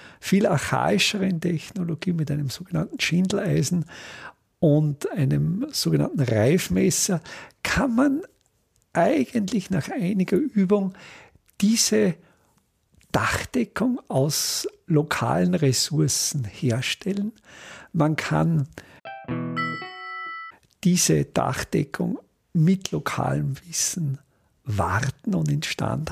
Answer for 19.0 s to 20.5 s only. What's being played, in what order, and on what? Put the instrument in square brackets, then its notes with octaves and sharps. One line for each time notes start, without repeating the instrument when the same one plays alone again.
[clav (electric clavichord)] E5 G5
B2 E3
[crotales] E6 B6
[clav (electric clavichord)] F#4